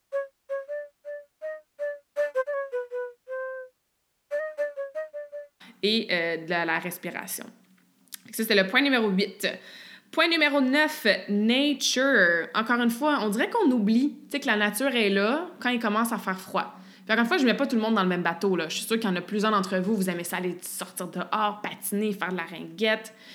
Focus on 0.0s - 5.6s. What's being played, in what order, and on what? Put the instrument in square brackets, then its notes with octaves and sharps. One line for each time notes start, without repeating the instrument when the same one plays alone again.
[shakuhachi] C#5
C#5
D5
D5
D#5
D5
D5
C5
D5
C#5
B4
B4
C5
D5
D#5
D5
C#5
D#5
D5
D5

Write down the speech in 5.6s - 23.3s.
et euh, de la, respiration. Ça, c'était le point numéro 8. Point numéro 9, nature. Encore une fois, on dirait qu'on oublie que la nature est là quand il commence à faire froid. Puis encore une fois, je mets pas tout le monde dans le même bateau. Là. Je suis sûre qu'il y en a plusieurs d'entre vous, vous aimez ça aller sortir dehors, patiner, faire de la ringuette.